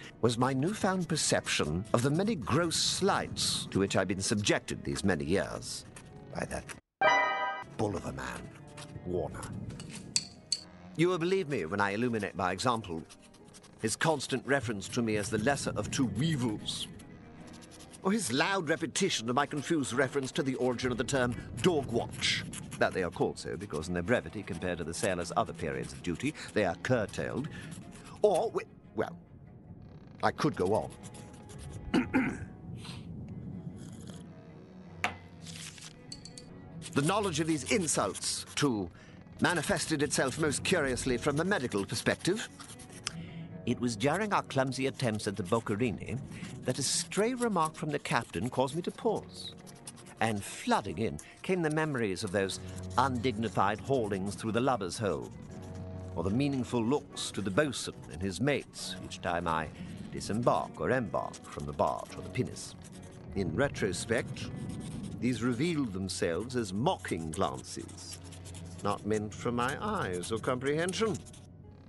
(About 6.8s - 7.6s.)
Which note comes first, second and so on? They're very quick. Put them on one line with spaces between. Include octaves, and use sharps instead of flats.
G5 D#5 B5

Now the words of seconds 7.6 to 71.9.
bull of a man, Warner. You will believe me when I illuminate by example his constant reference to me as the lesser of two weevils, or his loud repetition of my confused reference to the origin of the term dog watch. That they are called so because, in their brevity compared to the sailors' other periods of duty, they are curtailed. Or, well, I could go on. the knowledge of these insults to manifested itself most curiously from the medical perspective. It was during our clumsy attempts at the Boccherini that a stray remark from the captain caused me to pause. And flooding in came the memories of those undignified haulings through the lubber's hole, or the meaningful looks to the boatswain and his mates each time I disembark or embark from the barge or the pinnace. In retrospect, these revealed themselves as mocking glances not meant for my eyes or comprehension.